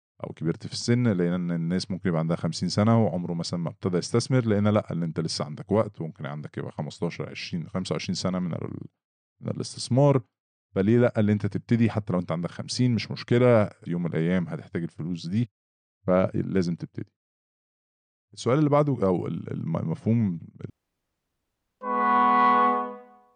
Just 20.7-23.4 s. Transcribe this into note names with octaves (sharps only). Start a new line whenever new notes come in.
G#3 B3 B4 C#6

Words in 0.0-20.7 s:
أو كبرت في السن لأن الناس ممكن يبقى عندها 50 سنة وعمره مثلا ما ابتدى يستثمر لأن لأ إن أنت لسه عندك وقت وممكن عندك يبقى 15 20 25 سنة من ال- من الاستثمار. فليه لأ؟ اللي أنت تبتدي حتى لو أنت عندك 50 مش مشكلة يوم من الأيام هتحتاج الفلوس دي فلازم تبتدي. السؤال اللي بعده أو ال- الم- المفهوم